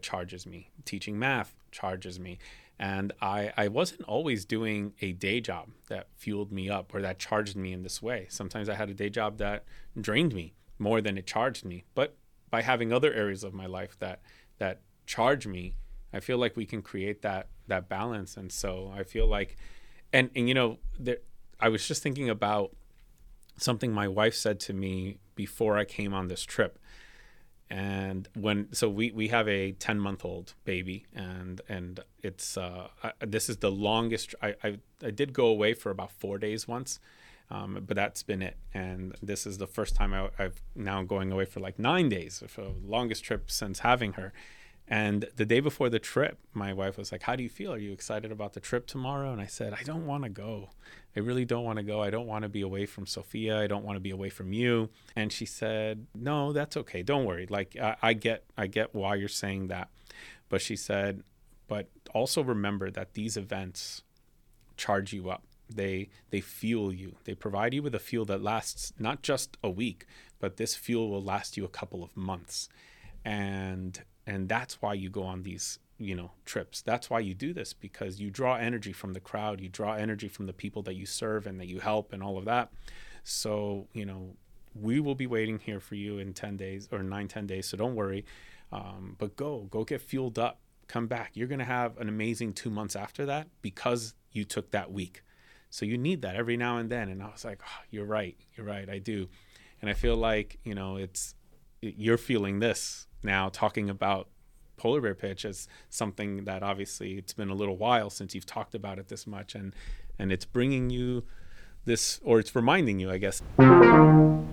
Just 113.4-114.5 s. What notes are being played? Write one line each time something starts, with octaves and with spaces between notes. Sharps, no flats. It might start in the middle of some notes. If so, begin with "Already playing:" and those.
C3
F3
A#3
D#3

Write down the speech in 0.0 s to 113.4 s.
charges me. Teaching math charges me. And I, I wasn't always doing a day job that fueled me up or that charged me in this way. Sometimes I had a day job that drained me more than it charged me. But by having other areas of my life that that charge me, I feel like we can create that that balance. And so I feel like and, and you know, there I was just thinking about something my wife said to me before I came on this trip. And when so we we have a 10 month old baby and and it's uh I, this is the longest I, I i did go away for about four days once um, but that's been it. And this is the first time I, i've now going away for like nine days for longest trip since having her and the day before the trip, my wife was like, How do you feel? Are you excited about the trip tomorrow? And I said, I don't want to go. I really don't want to go. I don't want to be away from Sophia. I don't want to be away from you. And she said, No, that's okay. Don't worry. Like I, I get I get why you're saying that. But she said, but also remember that these events charge you up. they they fuel you they provide you with a fuel that lasts not just a week but this fuel will last you a couple of months and and that's why you go on these you know trips. That's why you do this because you draw energy from the crowd you draw energy from the people that you serve and that you help and all of that. So you know we will be waiting here for you in 10 days or 9 10 days so don't worry. Um, but go go get fueled up. Come back. You're going to have an amazing two months after that because you took that week. So you need that every now and then and i was like oh, you're right you're right i do. And i feel like you know it's you're feeling this now talking about polar bear pitch as something that obviously it's been a little while since you've talked about it this much and and it's bringing you this or it's reminding you i guess